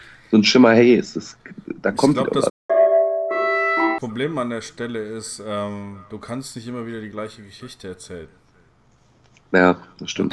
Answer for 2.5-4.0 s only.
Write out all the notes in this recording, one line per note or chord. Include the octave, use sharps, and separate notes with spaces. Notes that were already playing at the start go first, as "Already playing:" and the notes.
G4 D5 E5
G4 E5
E4 G5 B5